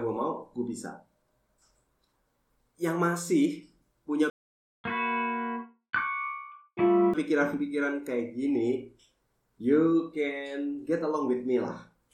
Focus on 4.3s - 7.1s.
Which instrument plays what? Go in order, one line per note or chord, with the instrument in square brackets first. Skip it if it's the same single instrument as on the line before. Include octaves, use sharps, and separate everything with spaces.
[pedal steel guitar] A#3 F#4 B4
C#6 D6 F#6
[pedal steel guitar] G3 A3 E4 [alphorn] F4